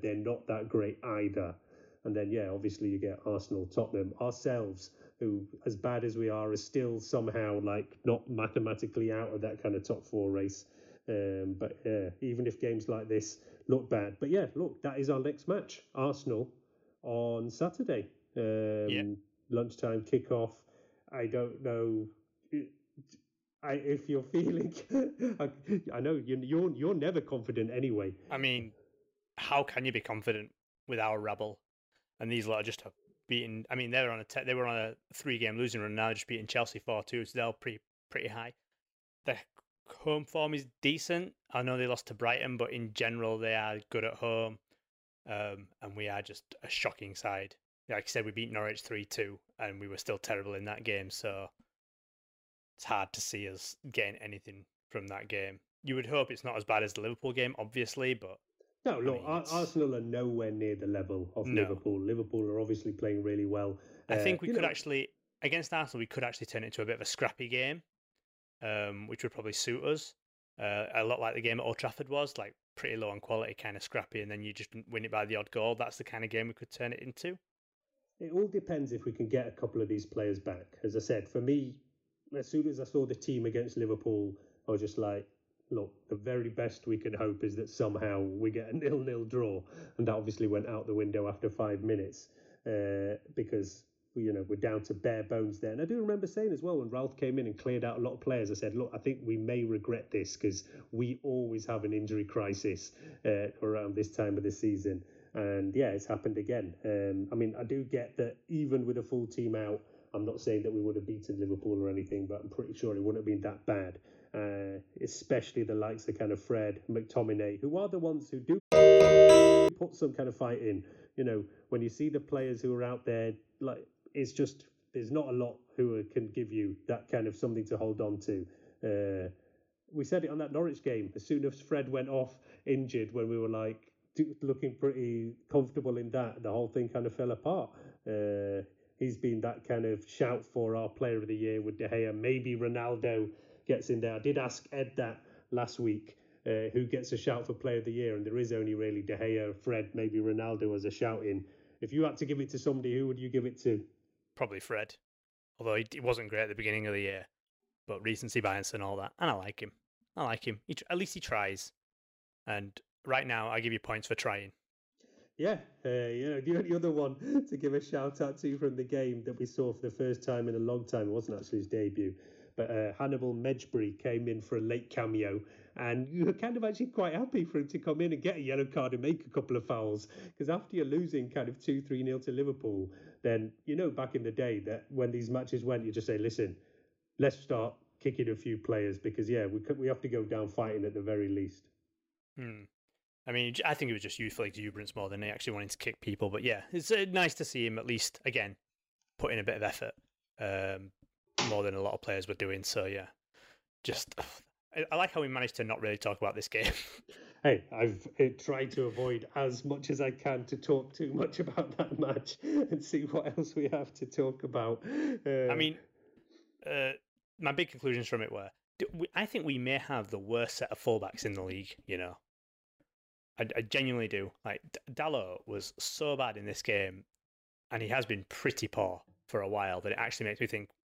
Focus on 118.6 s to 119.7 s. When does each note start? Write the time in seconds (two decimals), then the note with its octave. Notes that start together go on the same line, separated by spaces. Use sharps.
118.72 D#2 D#5
119.01 D#2
119.15 D#5
119.29 E4